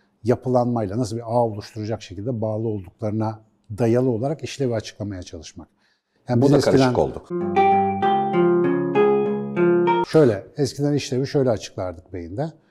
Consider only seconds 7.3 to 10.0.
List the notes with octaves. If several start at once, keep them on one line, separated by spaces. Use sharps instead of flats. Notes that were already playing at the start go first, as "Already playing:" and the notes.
Already playing: F3
G2
G4
G2
C#2 G4
F3
C#3
C#2 G#4
C#2
F3
A#4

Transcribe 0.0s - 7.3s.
yapılanmayla, nasıl bir ağ oluşturacak şekilde bağlı olduklarına dayalı olarak işlevi açıklamaya çalışmak. Yani Bu da eskiden karışık oldu.